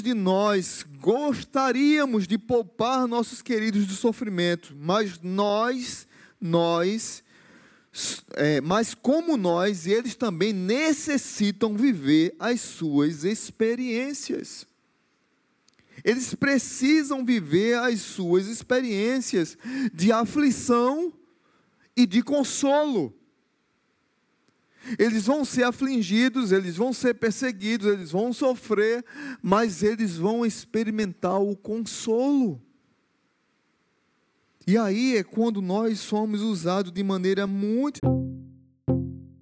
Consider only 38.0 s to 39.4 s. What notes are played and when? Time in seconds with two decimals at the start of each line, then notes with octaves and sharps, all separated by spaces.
38.03 F2 C3 F3 C4
38.88 F2 C3 F3 C4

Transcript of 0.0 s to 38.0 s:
de nós gostaríamos de poupar nossos queridos do sofrimento, mas nós, nós, é, mas como nós, eles também necessitam viver as suas experiências. Eles precisam viver as suas experiências de aflição e de consolo. Eles vão ser afligidos, eles vão ser perseguidos, eles vão sofrer, mas eles vão experimentar o consolo. E aí é quando nós somos usados de maneira muito